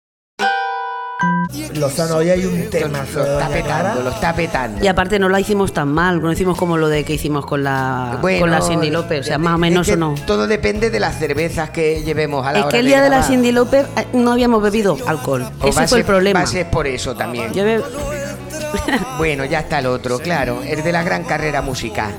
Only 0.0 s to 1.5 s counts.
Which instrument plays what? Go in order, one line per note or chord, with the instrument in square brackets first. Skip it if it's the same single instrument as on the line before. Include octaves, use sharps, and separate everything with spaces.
[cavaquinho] A#4 B4 G5
[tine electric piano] F3 B5 G6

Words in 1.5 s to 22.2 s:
Lozano, hoy hay un tema lo, lo está petando, lo está petando. Y aparte no la hicimos tan mal, no hicimos como lo de que hicimos con la Bueno, con la Cindy Lauper, o sea, más o menos es que o no. Todo depende de las cervezas que llevemos a la Es hora que el día de la grabar. Cindy Lauper eh, no habíamos bebido alcohol. O Ese a fue el problema. Va a ser por eso también. Yo Bueno, ya está el otro, claro, el de la gran carrera musical.